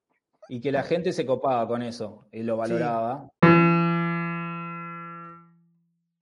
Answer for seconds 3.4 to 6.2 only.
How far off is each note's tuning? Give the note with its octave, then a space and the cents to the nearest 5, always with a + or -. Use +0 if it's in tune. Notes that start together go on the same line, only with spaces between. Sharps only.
E3 +45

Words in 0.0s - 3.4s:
Y que la gente se copaba con eso y lo valoraba.